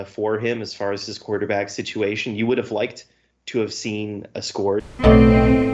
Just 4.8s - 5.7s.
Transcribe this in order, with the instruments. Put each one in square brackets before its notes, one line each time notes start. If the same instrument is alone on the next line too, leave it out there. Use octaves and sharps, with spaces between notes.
[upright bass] B1 D#3 [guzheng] A2 B3 D5 [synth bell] A3 D#5 [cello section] C4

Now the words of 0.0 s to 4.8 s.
for him as far as his quarterback situation. You would have liked to have seen a score